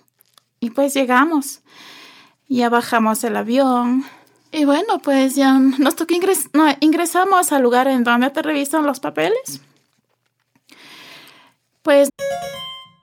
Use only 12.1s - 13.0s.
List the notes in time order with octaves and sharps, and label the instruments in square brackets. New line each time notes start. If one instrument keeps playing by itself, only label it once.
[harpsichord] C#5
F5
C#5
C6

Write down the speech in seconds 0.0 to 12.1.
y pues llegamos. Ya bajamos el avión. Y bueno, pues ya nos tocó no, ingresamos al lugar en donde te revisan los papeles. Pues